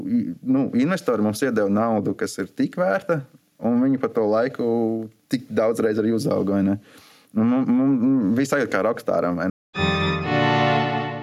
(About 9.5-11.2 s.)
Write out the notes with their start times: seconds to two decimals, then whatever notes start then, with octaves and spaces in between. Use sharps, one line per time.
9.75 F2 D#3 G3 D#6 A6
10.24 A#2 D3 D4 F4 F#4 A4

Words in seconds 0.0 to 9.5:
nu, investori mums iedeva naudu, kas ir tik vērta, un viņi pa to laiku tik daudz reizes arī uzauga. Mums bija sajūta kā rokstāram.